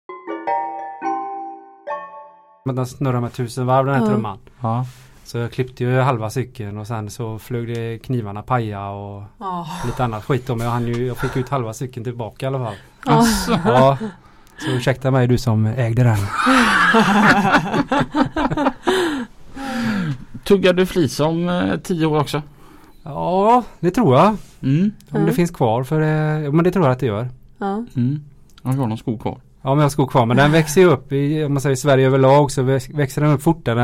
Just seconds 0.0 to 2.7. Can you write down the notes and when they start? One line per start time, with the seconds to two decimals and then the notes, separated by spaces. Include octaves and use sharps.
0.09 F#4
0.27 E4 G#4 C5 D#5
0.47 A#4 D5 E5 F5 G5 A#5
0.79 D#5
1.02 C#4 E4 G4 G5 C6
1.87 D5 E5 A5 C#6